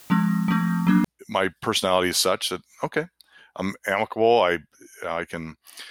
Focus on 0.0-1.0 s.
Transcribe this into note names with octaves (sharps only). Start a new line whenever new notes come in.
F3 G#3 C4
F3 A3 C4
F#3 A#3 D4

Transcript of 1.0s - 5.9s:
my personality is such that okay, I'm amicable. I I can